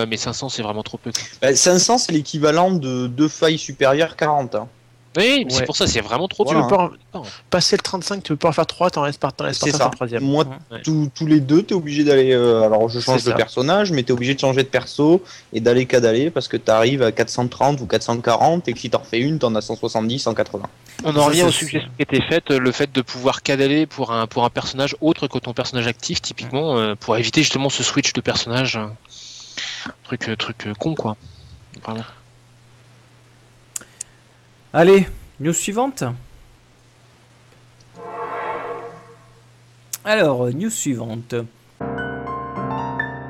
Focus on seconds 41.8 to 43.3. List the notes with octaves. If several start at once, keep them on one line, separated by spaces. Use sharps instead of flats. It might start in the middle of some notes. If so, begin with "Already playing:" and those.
Already playing: D2 C3 G3 A#3
F#6
C6
D2 C3 G3 A#3 C6
A5
A#5
A6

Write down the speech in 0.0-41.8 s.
euh, mais 500 c'est vraiment trop peu. Bah, 500 c'est l'équivalent de deux failles supérieures 40. hein. Oui, mais c'est Ouais. pour ça, c'est vraiment trop Voilà. peu. Tu peux pas en- Non. passer le 35, tu peux pas en faire 3, t'en restes par, t'en restes par. Moi, Ouais. tous- tous les deux, t'es obligé d'aller. euh, alors, je change de ça. personnage, mais t'es obligé de changer de perso et d'aller cadaler parce que t'arrives à 430 ou 440 et que si t'en refais une, t'en as 170, 180. On en revient aux suggestions qui étaient faites, euh, le fait de pouvoir cadaler pour un, pour un personnage autre que ton personnage actif, typiquement, euh, pour éviter justement ce switch de personnage. euh, Truc, euh, truc euh, con quoi. Vraiment. Allez, news suivante. Alors, news suivante.